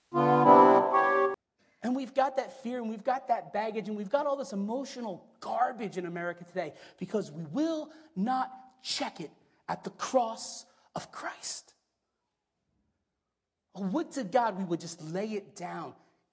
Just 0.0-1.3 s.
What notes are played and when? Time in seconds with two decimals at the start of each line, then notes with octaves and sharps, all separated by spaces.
0.14 D3 B3 F4
0.44 C3 G3 B3 C4 D4 E4
0.92 G4 C#5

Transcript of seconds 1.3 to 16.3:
And we've got that fear and we've got that baggage and we've got all this emotional garbage in America today because we will not check it at the cross of Christ. Oh, would to God we would just lay it down.